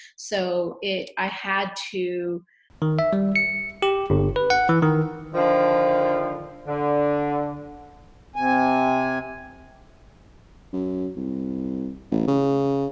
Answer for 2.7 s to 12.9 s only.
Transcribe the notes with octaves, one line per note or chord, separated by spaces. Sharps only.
D#3
E5
G3
C#7
G4
G1
B4
F#5
E3
D#3
D3 D#3 F3
D3
C3 G#5
F#2
C2
A1
C#3